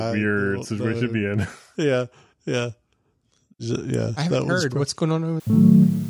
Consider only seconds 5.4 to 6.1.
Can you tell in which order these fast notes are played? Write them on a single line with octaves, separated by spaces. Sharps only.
A2 A3 D#3 F#3